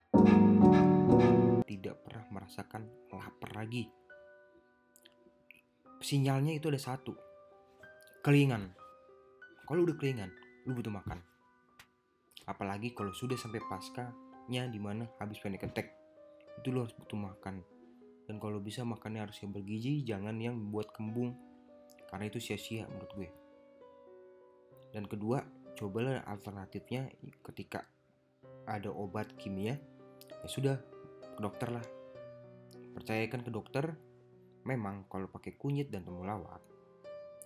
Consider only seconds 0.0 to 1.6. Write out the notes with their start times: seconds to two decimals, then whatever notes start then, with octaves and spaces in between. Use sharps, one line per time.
0.14 G#2 F#3 A#3
0.61 D3 F#3 D4
1.07 A#2 F#3 B3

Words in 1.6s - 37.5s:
tidak pernah merasakan lapar lagi. Sinyalnya itu ada satu, kelingan. Kalau udah kelingan, lu butuh makan. Apalagi kalau sudah sampai paskanya di mana habis panic attack, itu lu harus butuh makan. Dan kalau bisa makannya harus yang bergizi, jangan yang buat kembung, karena itu sia-sia menurut gue. Dan kedua, cobalah alternatifnya ketika ada obat kimia ya sudah ke dokter lah percayakan ke dokter memang kalau pakai kunyit dan temulawak